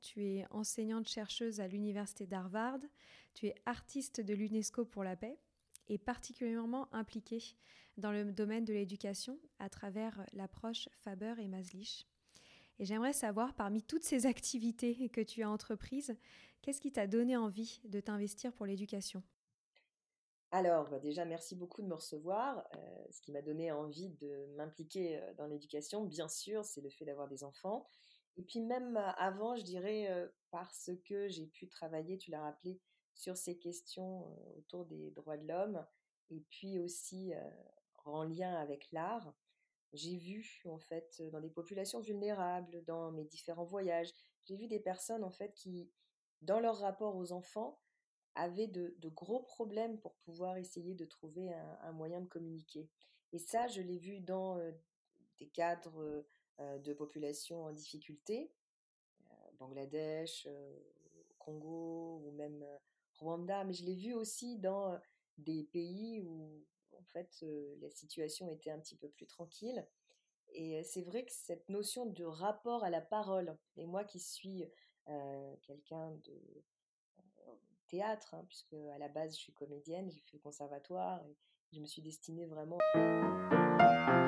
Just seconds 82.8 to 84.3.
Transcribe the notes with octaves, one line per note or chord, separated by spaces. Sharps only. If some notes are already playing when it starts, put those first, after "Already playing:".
Already playing: D#5
E3 A3
F#2
D3 F3 A#3 D4
E2 F5
C3 F3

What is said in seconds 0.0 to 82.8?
tu es enseignante chercheuse à l'université d'Harvard, tu es artiste de l'UNESCO pour la paix et particulièrement impliquée dans le domaine de l'éducation à travers l'approche Faber et Maslich. Et j'aimerais savoir, parmi toutes ces activités que tu as entreprises, qu'est-ce qui t'a donné envie de t'investir pour l'éducation? Alors, bah, déjà, merci beaucoup de me recevoir. Euh, ce qui m'a donné envie de m'impliquer euh, dans l'éducation, bien sûr, c'est le fait d'avoir des enfants. Et puis même euh, avant, je dirais, parce que j'ai pu travailler, tu l'as rappelé, sur ces questions autour des droits de l'homme, et puis aussi en lien avec l'art, j'ai vu, en fait, dans des populations vulnérables, dans mes différents voyages, j'ai vu des personnes, en fait, qui, dans leur rapport aux enfants, avaient de, gros problèmes pour pouvoir essayer de trouver un, moyen de communiquer. Et ça, je l'ai vu dans euh, des cadres euh, de populations en difficulté, euh, Bangladesh, Congo ou même Rwanda, mais je l'ai vu aussi dans des pays où en fait la situation était un petit peu plus tranquille. Et c'est vrai que cette notion de rapport à la parole, et moi qui suis quelqu'un de théâtre, hein, puisque à la base je suis comédienne, j'ai fait le conservatoire et je me suis destinée vraiment